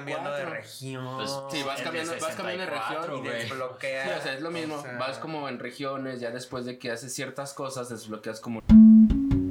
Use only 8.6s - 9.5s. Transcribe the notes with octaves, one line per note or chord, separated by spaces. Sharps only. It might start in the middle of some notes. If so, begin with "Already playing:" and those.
A3
C#4
F#2